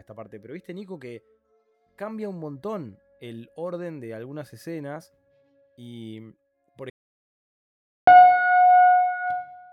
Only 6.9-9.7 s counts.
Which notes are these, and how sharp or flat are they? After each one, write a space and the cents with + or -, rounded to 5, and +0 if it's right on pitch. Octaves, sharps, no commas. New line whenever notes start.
F#5 -35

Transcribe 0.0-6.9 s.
esta parte, pero viste, Nico, que cambia un montón el orden de algunas escenas. Y, por